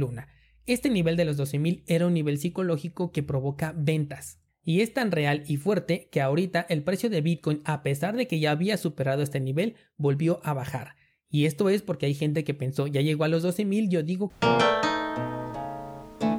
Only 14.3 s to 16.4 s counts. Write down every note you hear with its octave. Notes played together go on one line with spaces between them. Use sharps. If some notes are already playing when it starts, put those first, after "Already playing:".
E2 C3 F3 A#3
A3 B4 D5 G5
D#4
B2
C#3
D3 E3 A3